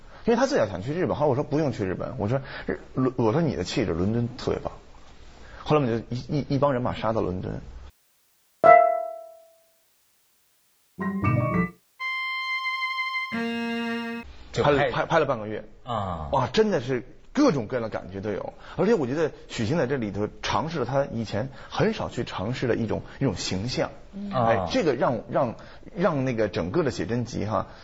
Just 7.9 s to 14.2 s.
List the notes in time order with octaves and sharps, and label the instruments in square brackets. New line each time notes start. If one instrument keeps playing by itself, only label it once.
[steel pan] E5 F5
[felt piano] F#3 G3 C6 A#6
G#1 B2 D3 D6 C#7 E7
D5 D#5 C#6
C2 F3 G3 A4 B6
[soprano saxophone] C6
[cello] A#3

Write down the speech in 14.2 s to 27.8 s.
拍了拍拍了半个月啊，哇真的是各种各样的感觉都有，而且我觉得许昕在这里头尝试了他以前很少去尝试的一种一种形象，哎这个让让让那个整个的写真集哈。